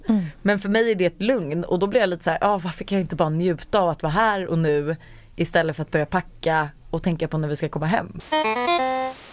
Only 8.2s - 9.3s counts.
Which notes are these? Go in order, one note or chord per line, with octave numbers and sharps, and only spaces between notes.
D#4
A3
B3
F4
C4